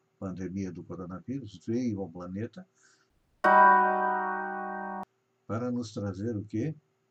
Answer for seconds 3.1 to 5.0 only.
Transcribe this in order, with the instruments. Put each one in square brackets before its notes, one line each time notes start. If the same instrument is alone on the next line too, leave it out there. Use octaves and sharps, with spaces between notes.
[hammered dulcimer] G3 D#4 F#4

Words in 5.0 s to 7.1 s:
para nos trazer o quê?